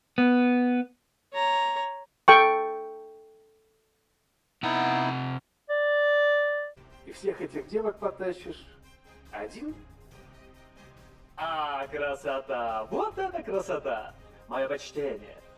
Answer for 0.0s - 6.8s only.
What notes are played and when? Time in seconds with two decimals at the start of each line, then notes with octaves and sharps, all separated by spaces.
0.18 B3
1.33 C#5 A#5
2.28 A4 G5 C#6
4.63 C3 B3 D#4 E4 F#5
5.69 D5